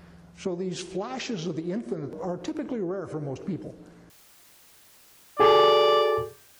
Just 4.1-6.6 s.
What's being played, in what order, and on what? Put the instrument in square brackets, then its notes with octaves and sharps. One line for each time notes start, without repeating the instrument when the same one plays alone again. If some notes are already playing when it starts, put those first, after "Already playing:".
[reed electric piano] F#4 G#4 A4 [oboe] D5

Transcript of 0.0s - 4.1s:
So these flashes of the infinite are typically rare for most people.